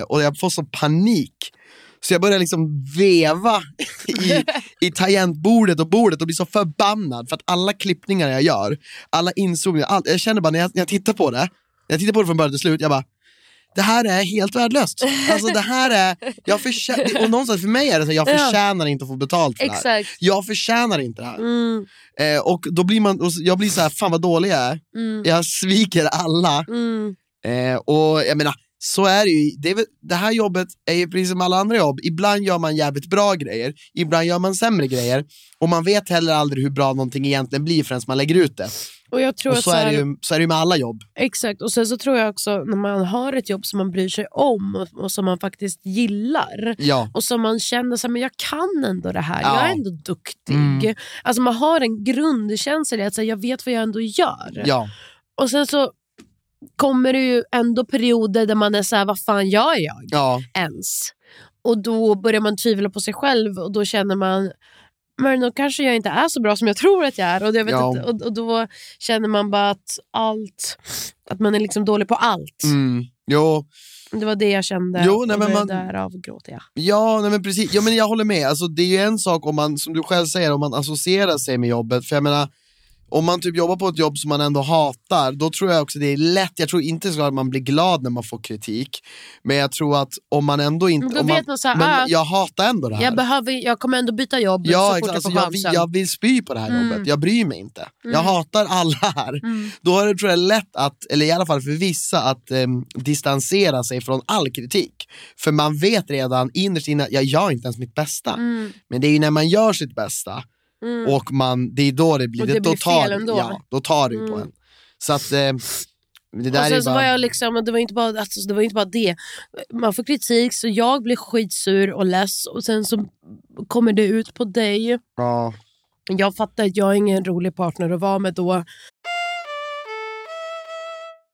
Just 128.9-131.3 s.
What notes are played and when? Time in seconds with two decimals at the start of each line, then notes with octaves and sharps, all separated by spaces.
129.06 F5
129.47 D5
129.87 A4
130.27 E5
130.67 E5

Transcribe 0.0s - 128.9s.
Och jag får så panik. Så jag börjar liksom veva i, i tangentbordet och bordet och blir så förbannad för att alla klippningar jag gör, alla inzoomningar, allt, jag känner bara när jag, när jag tittar på det, när jag tittar på det från början till slut, jag bara det här är helt värdelöst. Alltså det här är, jag förtjänar, och någonstans för mig är det så jag Ja. förtjänar inte att få betalt för det här. Exakt. Jag förtjänar inte det här. Mm, Eh, och då blir man, jag blir så här, fan vad dålig jag är. mm, Jag sviker alla. mm. Eh, och jag menar, så är det ju. Det, är det här jobbet är ju precis som alla andra jobb. Ibland gör man jävligt bra grejer, ibland gör man sämre grejer. Och man vet heller aldrig hur bra någonting egentligen blir förrän man lägger ut det. Och jag tror Och så så är, det ju, så är det med alla jobb. Exakt, och sen så tror jag också när man har ett jobb som man bryr sig om och, och som man faktiskt gillar Ja. och som man känner så här, men jag kan ändå det här, Ja. jag är ändå duktig. Mm. Alltså man har en grundkänsla i att så här, jag vet vad jag ändå gör. Ja. Och sen så kommer det ju ändå perioder där man är så här, vad fan gör jag Ja. ens? Och då börjar man tvivla på sig själv och då känner man men då kanske jag inte är så bra som jag tror att jag är. Och, jag vet Ja. inte, och, och då känner man bara att allt, att man är liksom dålig på allt. Mm. Jo, Det var det jag kände Jo, nej, men man- därav gråter jag. Ja, nej men precis. Ja, men jag håller med. Alltså, det är ju en sak om man, som du själv säger, om man associerar sig med jobbet. För jag menar, om man typ jobbar på ett jobb som man ändå hatar, då tror jag också det är lätt, jag tror inte så att man blir glad när man får kritik, men jag tror att om man ändå inte, Men då om man, man så här, men ah, jag hatar ändå det här. Jag, behöver, jag kommer ändå byta jobb Ja, så fort exakt. Alltså, jag får jag, vill, chansen. jag vill spy på det här Mm. jobbet, jag bryr mig inte. Jag hatar alla här. Mm. Då är det tror jag lätt att, eller i alla fall för vissa, att em, distansera sig från all kritik. För man vet redan innerst inne jag gör inte ens mitt bästa. Mm. Men det är ju när man gör sitt bästa Mm. och man, det är då det blir, Och det då blir tar, fel ändå. Ja, då tar det ju på Mm. en. Så att eh, det där och är sen så bara... var jag liksom, det var inte bara, alltså, det var inte bara det. Man får kritik så jag blir skitsur och less och sen så kommer det ut på dig. ja, Jag fattar att jag är ingen rolig partner att vara med då.